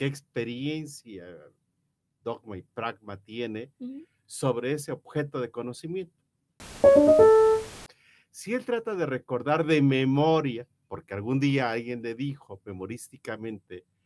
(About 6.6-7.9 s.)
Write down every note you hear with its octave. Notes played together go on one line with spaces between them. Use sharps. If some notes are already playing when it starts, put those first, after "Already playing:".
C#5
D4
D#5
A4